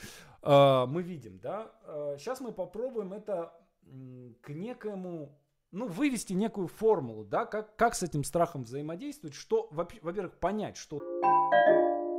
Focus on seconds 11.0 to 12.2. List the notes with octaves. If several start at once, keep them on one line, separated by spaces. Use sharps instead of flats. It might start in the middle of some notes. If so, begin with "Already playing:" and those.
Already playing: D4 F4 G#4 C5
G5 B5
D5 F5
D4 F4 G#4 D#5